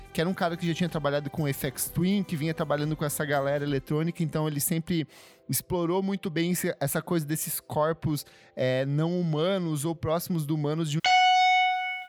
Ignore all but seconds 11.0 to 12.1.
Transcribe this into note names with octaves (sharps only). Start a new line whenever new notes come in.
F#5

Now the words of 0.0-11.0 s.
que era um cara que já tinha trabalhado com FX Twin, que vinha trabalhando com essa galera eletrônica, então ele sempre explorou muito bem essa coisa desses corpos é, não humanos ou próximos do humanos de